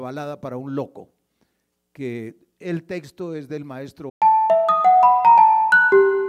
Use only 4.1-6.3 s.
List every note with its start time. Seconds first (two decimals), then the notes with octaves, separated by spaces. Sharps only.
4.22 A5
4.50 E5
4.69 D#6
4.84 F#5
5.03 B5
5.25 A#5
5.38 A5
5.72 F#6
5.92 G4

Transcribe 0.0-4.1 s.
balada para un loco, que el texto es del maestro